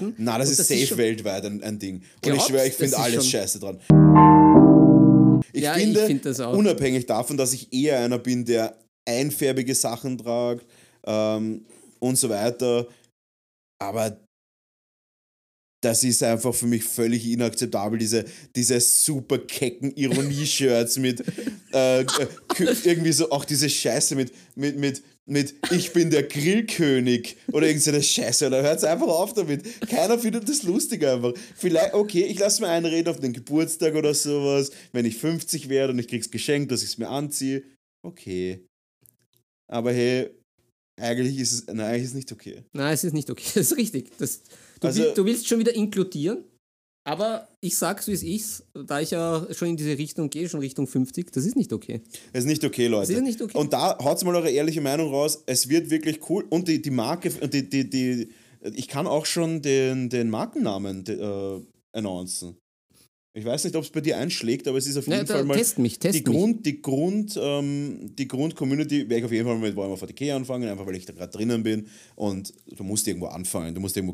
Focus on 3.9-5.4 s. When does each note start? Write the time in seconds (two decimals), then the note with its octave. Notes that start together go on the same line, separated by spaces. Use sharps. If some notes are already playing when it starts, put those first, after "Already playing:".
Already playing: D#2 D#3 G3
4.15 A5 C6
4.54 C2 C3 D#3 G3